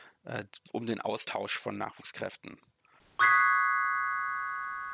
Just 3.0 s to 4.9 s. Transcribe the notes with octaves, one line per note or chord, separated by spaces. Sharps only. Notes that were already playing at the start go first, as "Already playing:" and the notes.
C#6 D#6 F#6 G#6 B6 C7